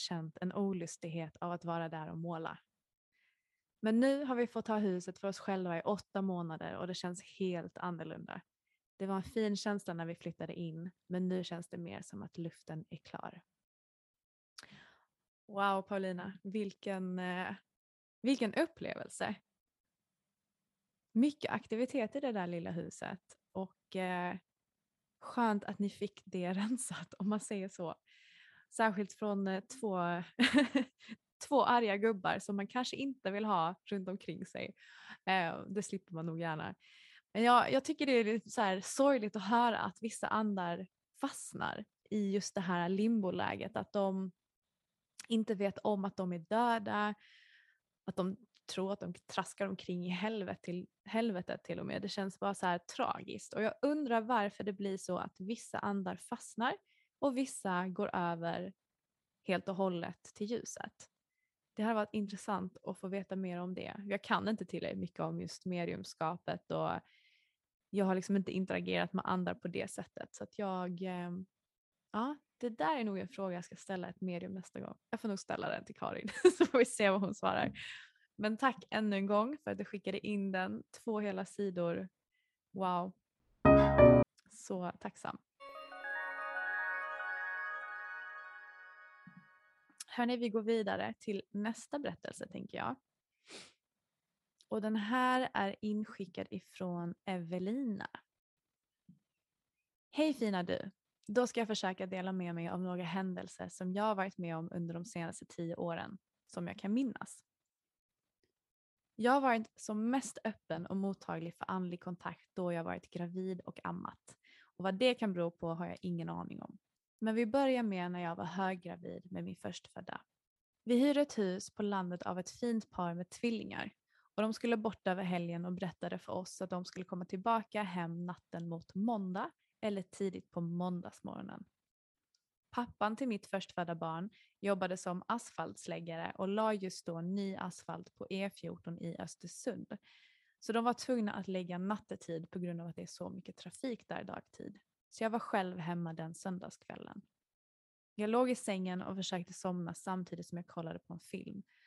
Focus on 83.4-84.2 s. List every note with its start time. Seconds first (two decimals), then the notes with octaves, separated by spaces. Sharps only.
83.65 C#2 D#5
83.98 B2 D5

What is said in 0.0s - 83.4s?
känt en olustighet av att vara där och måla. Men nu har vi fått ha huset för oss själva i åtta månader och det känns helt annorlunda. Det var en fin känsla när vi flyttade in, men nu känns det mer som att luften är klar. Wow Paulina, vilken, eh, vilken upplevelse. Mycket aktivitet i det där lilla huset och eh, skönt att ni fick det rensat om man säger så. Särskilt från eh, två, två arga gubbar som man kanske inte vill ha runt omkring sig. Eh, det slipper man nog gärna. Men jag, jag tycker det är lite så här sorgligt att höra att vissa andar fastnar i just det här limboläget. Att de inte vet om att de är döda, att de tro att de traskar omkring i helvetet till, helvetet till och med. Det känns bara så här tragiskt. Och jag undrar varför det blir så att vissa andar fastnar och vissa går över helt och hållet till ljuset. Det har varit intressant att få veta mer om det. Jag kan inte tillräckligt mycket om just mediumskapet och jag har liksom inte interagerat med andar på det sättet. Så att jag, ehm, ja, det där är nog en fråga jag ska ställa ett medium nästa gång. Jag får nog ställa den till Karin så får vi se vad hon svarar. Men tack ännu en gång för att du skickade in den. Två hela sidor. Wow,